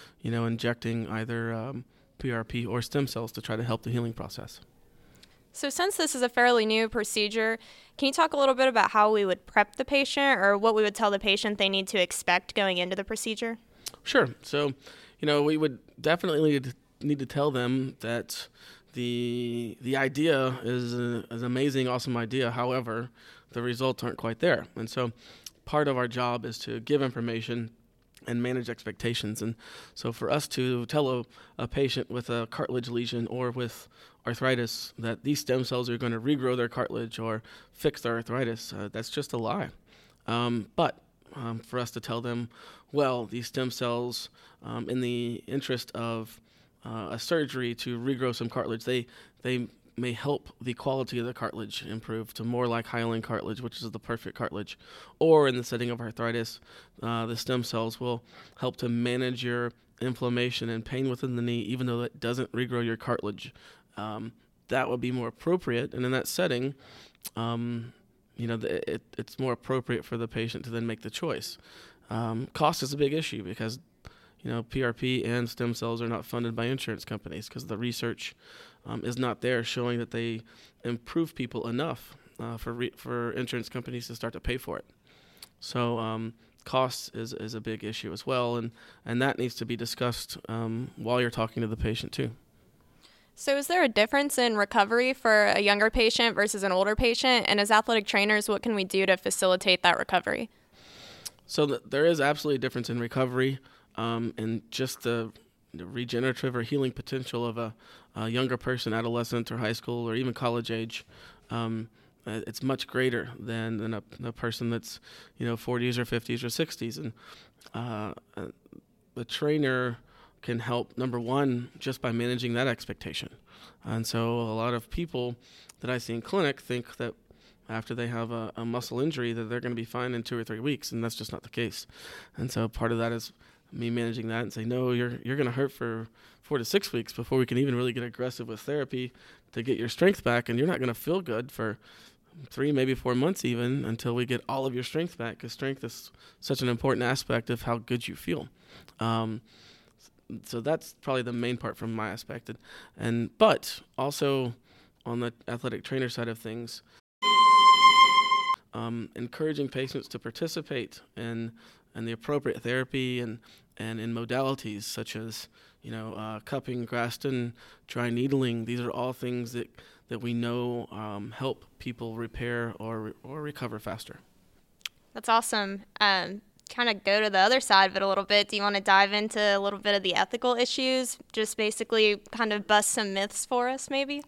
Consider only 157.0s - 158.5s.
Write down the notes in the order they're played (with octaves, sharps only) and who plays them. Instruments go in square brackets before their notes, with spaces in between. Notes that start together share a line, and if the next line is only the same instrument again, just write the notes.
[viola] C6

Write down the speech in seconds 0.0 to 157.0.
you know, injecting either um, PRP or stem cells to try to help the healing process. So, since this is a fairly new procedure, can you talk a little bit about how we would prep the patient or what we would tell the patient they need to expect going into the procedure? Sure. So, you know, we would definitely need to tell them that the the idea is, a, is an amazing, awesome idea. However, the results aren't quite there, and so part of our job is to give information and manage expectations. And so, for us to tell a, a, patient with a cartilage lesion or with arthritis that these stem cells are going to regrow their cartilage or fix their arthritis, uh, that's just a lie. Um, but um, for us to tell them, well, these stem cells, um, in the interest of uh, a surgery to regrow some cartilage, they they may help the quality of the cartilage improve to more like hyaline cartilage, which is the perfect cartilage. Or in the setting of arthritis, uh, the stem cells will help to manage your inflammation and pain within the knee, even though it doesn't regrow your cartilage. Um, that would be more appropriate. And in that setting, um, you know, it, it's more appropriate for the patient to then make the choice. Um, cost is a big issue because you know, PRP and stem cells are not funded by insurance companies because the research um, is not there showing that they improve people enough uh, for re- for insurance companies to start to pay for it. So um, cost is, is a big issue as well, and, and that needs to be discussed um, while you're talking to the patient too. So, is there a difference in recovery for a younger patient versus an older patient? And as athletic trainers, what can we do to facilitate that recovery? So, th- there is absolutely a difference in recovery um, and just the, the, regenerative or healing potential of a, a, younger person, adolescent or high school or even college age. Um, uh, it's much greater than, than a, a, person that's you know 40s or 50s or 60s and uh, uh, the trainer can help number one just by managing that expectation and so a lot of people that i see in clinic think that after they have a, a muscle injury that they're going to be fine in two or three weeks and that's just not the case and so part of that is me managing that and say, no, you're you're going to hurt for four to six weeks before we can even really get aggressive with therapy to get your strength back, and you're not going to feel good for three, maybe four months even until we get all of your strength back, because strength is such an important aspect of how good you feel. Um, so that's probably the main part from my aspect, and, and but also on the athletic trainer side of things,